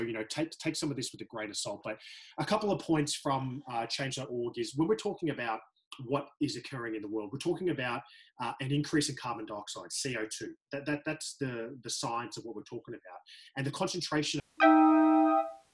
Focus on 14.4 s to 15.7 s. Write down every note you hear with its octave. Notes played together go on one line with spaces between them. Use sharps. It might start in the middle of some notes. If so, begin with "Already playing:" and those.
D#4 E5 G5 D#6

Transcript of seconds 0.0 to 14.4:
you know, take take some of this with a grain of salt. But a couple of points from uh, Change.org is when we're talking about what is occurring in the world. We're talking about uh, an increase in carbon dioxide, CO2. That, that, that's the, the science of what we're talking about. And the concentration